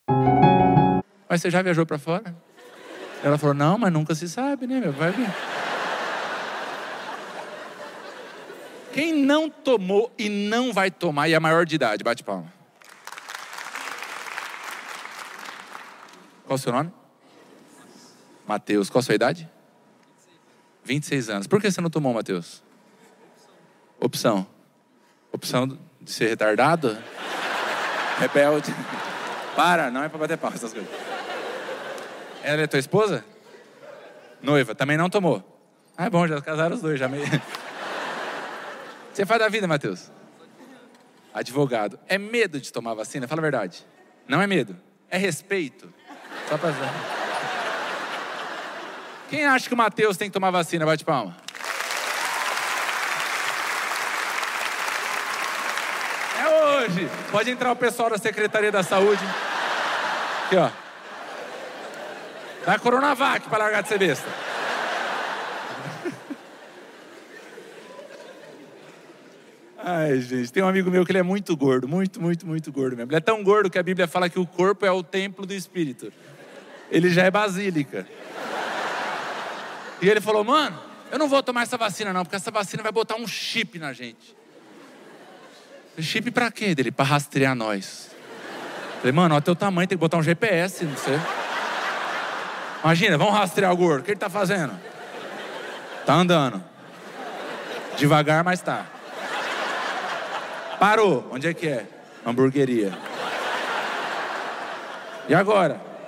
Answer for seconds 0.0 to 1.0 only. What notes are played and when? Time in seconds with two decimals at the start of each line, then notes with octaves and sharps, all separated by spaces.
0.08 C3 G#5
0.26 C#2 F#5
0.36 F#5
0.42 F#3 G#5
0.59 C#2 F#5
0.76 F#3 G#5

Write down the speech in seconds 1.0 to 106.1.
mas você já viajou para fora? Ela falou: Não, mas nunca se sabe, né, meu? Vai ver. Quem não tomou e não vai tomar e é maior de idade, bate palma. Qual o seu nome? Mateus. Qual a sua idade? 26 anos. Por que você não tomou, Mateus? Opção. Opção de ser retardado? Rebelde? Para, não é para bater palma essas coisas. Ela é tua esposa? Noiva, também não tomou. Ah, é bom, já casaram os dois, já meio. Você faz da vida, Matheus? Advogado. É medo de tomar vacina? Fala a verdade. Não é medo. É respeito. Só pra... Quem acha que o Matheus tem que tomar vacina? Bate palma. É hoje. Pode entrar o pessoal da Secretaria da Saúde. Aqui, ó. Dá Coronavac pra largar de ser besta. Ai, gente, tem um amigo meu que ele é muito gordo, muito, muito, muito gordo mesmo. Ele é tão gordo que a Bíblia fala que o corpo é o templo do Espírito. Ele já é basílica. E ele falou, mano, eu não vou tomar essa vacina não, porque essa vacina vai botar um chip na gente. Chip pra quê dele? Pra rastrear nós. Falei, mano, olha teu tamanho, tem que botar um GPS, não sei. Imagina, vamos rastrear o gordo. O que ele tá fazendo? Tá andando. Devagar, mas tá. Parou. Onde é que é? Hamburgueria. E agora?